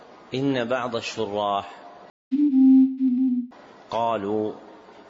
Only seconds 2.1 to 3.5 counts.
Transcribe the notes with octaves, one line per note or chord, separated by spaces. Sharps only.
C4
D4
C4
C4
B3
C4
B3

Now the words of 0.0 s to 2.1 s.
إن بعض الشراح